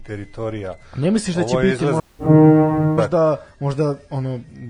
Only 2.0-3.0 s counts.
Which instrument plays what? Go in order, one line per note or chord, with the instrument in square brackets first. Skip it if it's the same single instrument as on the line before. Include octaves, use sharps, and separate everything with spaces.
[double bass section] D#3